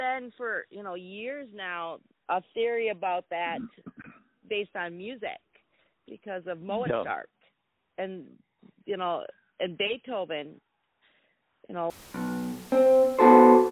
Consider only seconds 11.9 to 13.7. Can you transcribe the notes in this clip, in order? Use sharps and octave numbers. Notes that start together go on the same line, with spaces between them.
B1
C4
B3 F#4 A4 C5